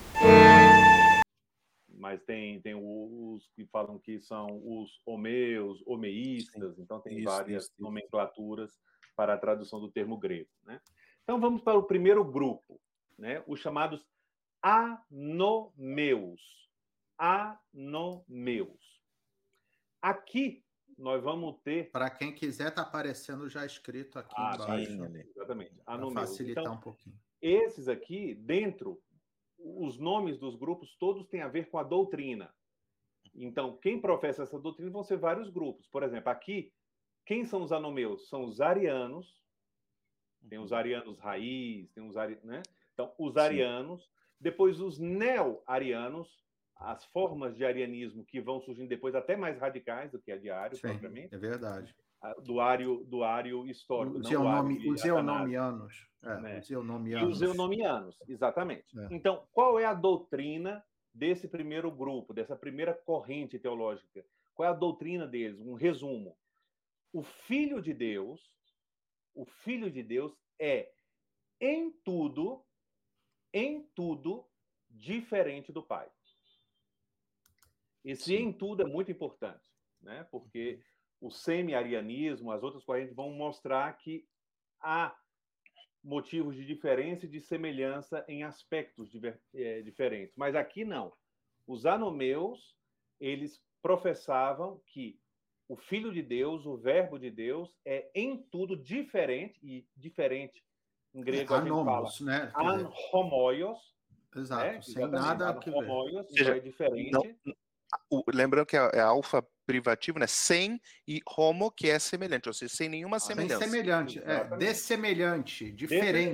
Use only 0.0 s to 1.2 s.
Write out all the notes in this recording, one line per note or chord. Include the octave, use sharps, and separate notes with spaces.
F#2 D#3 A3 A5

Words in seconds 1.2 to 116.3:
Mas tem, tem os que falam que são os homeus, homeístas, Sim. então tem isso, várias isso, nomenclaturas isso. para a tradução do termo grego, né? Então vamos para o primeiro grupo, né? os chamados anomeus. Anomeus. Aqui nós vamos ter. Para quem quiser, está aparecendo já escrito aqui ah, embaixo. Sim, exatamente. Anomeus. facilitar então, um pouquinho. Esses aqui, dentro, os nomes dos grupos todos têm a ver com a doutrina. Então, quem professa essa doutrina vão ser vários grupos. Por exemplo, aqui, quem são os anomeus? São os arianos, tem os arianos raiz, tem os arianos, né? Então, os arianos, Sim. Depois os neo-arianos, as formas de arianismo que vão surgindo depois até mais radicais do que a de Ario, Sim, propriamente. É verdade. Do Ario, do Ario histórico. Os, Eonomi, os Eonomianos. É, né? Os. E os exatamente. É. Então, qual é a doutrina desse primeiro grupo, dessa primeira corrente teológica? Qual é a doutrina deles? Um resumo. O Filho de Deus o Filho de Deus é, em tudo, em tudo, diferente do Pai. Esse em tudo é muito importante, né? porque o semi-arianismo, as outras correntes vão mostrar que há motivos de diferença e de semelhança em aspectos é, diferentes. Mas aqui não. Os anomeus, eles professavam que o Filho de Deus, o Verbo de Deus, é em tudo diferente, e diferente em grego é, a gente fala né? anhomoios. Exato, né? sem nada que anhomoios, seja, é diferente. Não, o, lembrando que é, é alfa privativo, né? Sem e homo, que é semelhante, ou seja, sem nenhuma semelhança. Sem semelhante, é, dessemelhante, diferente.